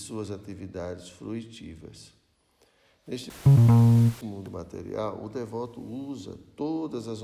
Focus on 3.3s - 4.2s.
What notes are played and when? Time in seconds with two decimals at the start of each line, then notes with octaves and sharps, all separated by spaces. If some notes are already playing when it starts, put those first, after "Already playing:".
3.46 C#3
3.57 A#2
3.68 A#2